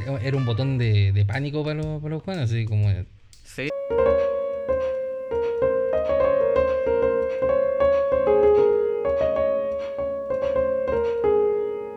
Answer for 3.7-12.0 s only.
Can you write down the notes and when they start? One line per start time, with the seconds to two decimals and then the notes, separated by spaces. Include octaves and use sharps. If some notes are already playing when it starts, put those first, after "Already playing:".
Already playing: C#5
3.90 A#4
3.98 C5
4.06 C#5
4.69 C5
5.31 A#4
5.62 C5
5.93 D#5
6.09 C#5
6.20 C5
6.24 C#5
6.40 A#4
6.56 C5
6.86 A#4
7.02 C5
7.42 C5
7.49 C#5
7.80 C#5
8.12 C5
8.27 G#4
8.43 G#4
8.58 A#4
9.05 C#5
9.21 D#5
9.36 C#5
9.98 C#5
10.30 C5
10.42 C#5
10.56 C5
10.88 C5
10.92 A#4
11.24 G#4